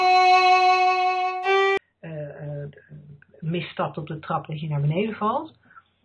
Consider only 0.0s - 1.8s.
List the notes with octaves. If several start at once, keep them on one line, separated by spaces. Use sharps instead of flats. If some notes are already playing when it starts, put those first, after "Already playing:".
Already playing: F#4
G4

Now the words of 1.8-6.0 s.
uh, uh, misstapt op de trap, dat je naar beneden valt.